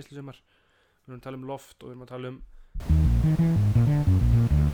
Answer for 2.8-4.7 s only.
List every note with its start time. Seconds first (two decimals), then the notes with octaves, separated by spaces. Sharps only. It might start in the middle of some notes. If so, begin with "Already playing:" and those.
2.89 D#2
3.05 A#1
3.24 D#3
3.39 E3
3.56 G#2
3.75 A#2
3.87 D3
4.07 F#2
4.21 A#1
4.33 A#2
4.50 D2